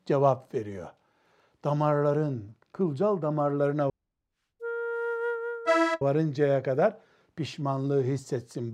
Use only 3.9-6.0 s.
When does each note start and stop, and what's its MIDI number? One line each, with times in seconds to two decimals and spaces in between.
4.61 5.76 70
5.67 5.94 64
5.67 5.94 76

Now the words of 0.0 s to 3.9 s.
cevap veriyor. Damarların, kılcal damarlarına